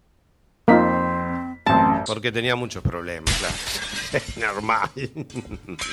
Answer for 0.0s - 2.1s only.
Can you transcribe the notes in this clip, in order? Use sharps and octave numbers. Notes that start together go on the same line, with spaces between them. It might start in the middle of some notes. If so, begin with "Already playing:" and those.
F2 A#3 C4 D#4 F4 B6
A1 F#2 C4 A5